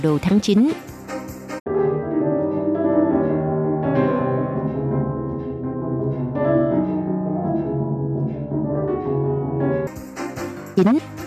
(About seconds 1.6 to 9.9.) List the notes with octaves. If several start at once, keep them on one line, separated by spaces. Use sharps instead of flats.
D#2 G4
G#4
G4
D3
A#4
D#2 E4
D#4
D3 D4
C#4
G2 D#4
D4
E3
D#4
G2 E4
D4
E3 D#4
D4
D#2 C#4
D#3
D#2
D#3
C2 C#4
C4
C3 D#3
B3
C2 C4
C3 D#3
D2
C#3 E3
D2 C4
C#3 E3
E2
C3 E3
E2 C4
C3 E3
C#2
B2
C#2 D4
E4
B2
F#2 D#4
D#3
F#2
D#3
F4
D2 E4
C#3 E3
D2
C#3 E3
D2
D3
D2 D#4
D4
D3
G4
E2 F#4
C#3 E3
E2
C#3 E3
D#2 C#4